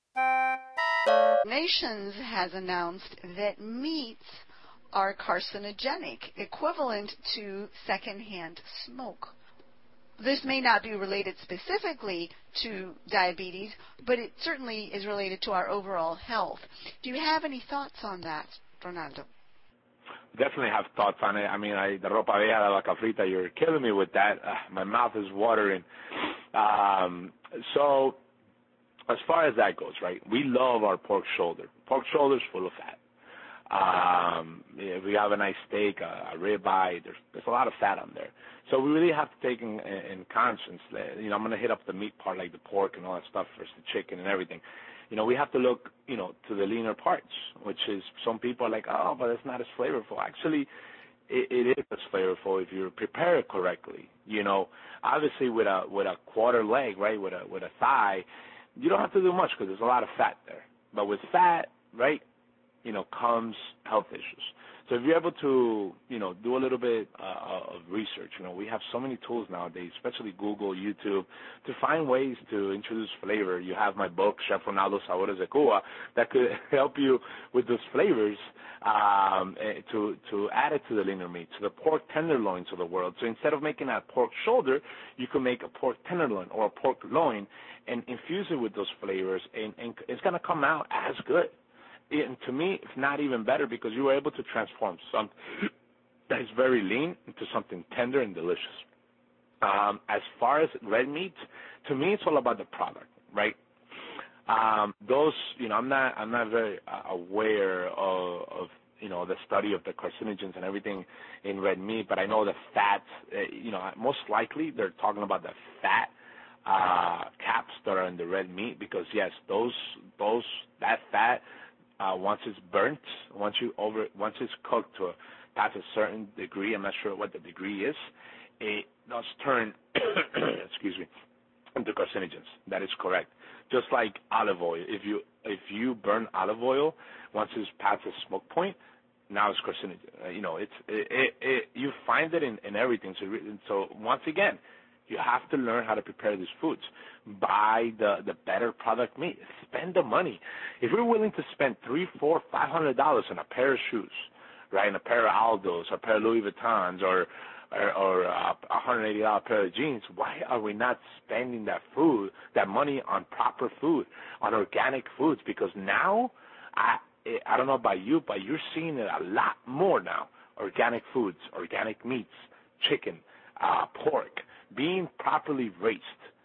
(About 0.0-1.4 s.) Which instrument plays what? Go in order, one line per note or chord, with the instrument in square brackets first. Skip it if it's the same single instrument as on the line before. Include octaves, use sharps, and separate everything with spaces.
[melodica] C4 G5
E5 A#5 B5
[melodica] A3 [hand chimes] C#5 D5 F5